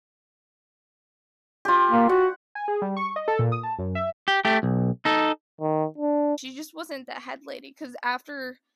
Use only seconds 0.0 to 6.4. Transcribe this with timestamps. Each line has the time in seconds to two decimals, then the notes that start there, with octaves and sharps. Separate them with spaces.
1.65 F4 G4
1.91 A#3
2.09 F#4 F#5
2.55 G#5
2.68 G#4
2.82 G3
2.97 C#6
3.16 D#5
3.28 A4
3.39 A#2
3.52 D#6
3.63 A5
3.79 F#2
3.95 E5
4.28 G4
4.45 A3 G4
4.63 B1
5.05 D#4 A4
5.61 D#3
5.98 D4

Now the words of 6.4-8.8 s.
She just wasn't the head lady because after